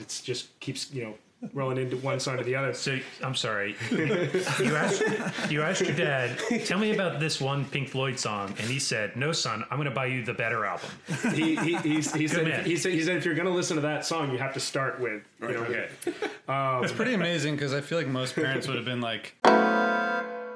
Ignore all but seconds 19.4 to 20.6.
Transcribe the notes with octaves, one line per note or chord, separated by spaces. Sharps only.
F#3 A3 B3 C#4 E4 B4 C5 F5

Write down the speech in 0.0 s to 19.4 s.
It's just keeps you know." Rolling into one side or the other. So I'm sorry. you asked you asked your dad, tell me about this one Pink Floyd song, and he said, "No, son, I'm going to buy you the better album." he, he, he, he said, man. he said he said if you're going to listen to that song, you have to start with you know, okay. Um, it's pretty amazing because I feel like most parents would have been like,